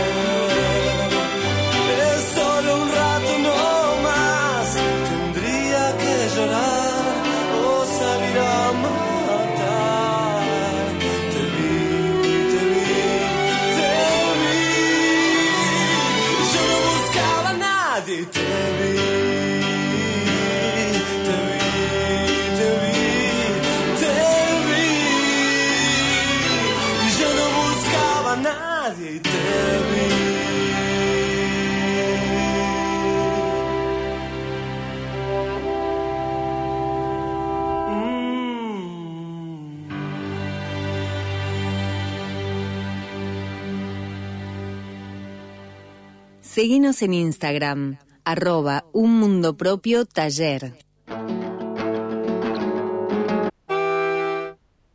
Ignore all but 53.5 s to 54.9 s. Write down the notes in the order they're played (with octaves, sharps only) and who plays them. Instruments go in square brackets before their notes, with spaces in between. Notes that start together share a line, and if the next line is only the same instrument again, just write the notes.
[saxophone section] E3 G4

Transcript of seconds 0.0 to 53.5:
Seguinos en Instagram, arroba un mundo propio taller.